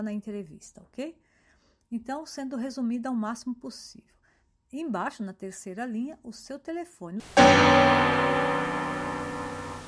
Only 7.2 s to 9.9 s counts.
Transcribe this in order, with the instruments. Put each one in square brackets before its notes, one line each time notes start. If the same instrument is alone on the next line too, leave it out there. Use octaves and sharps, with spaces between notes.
[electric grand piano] G#1 F#2 B3 D4 C#5 G5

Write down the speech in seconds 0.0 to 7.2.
na entrevista, ok? Então, sendo resumido ao máximo possível. Embaixo, na terceira linha, o seu telefone,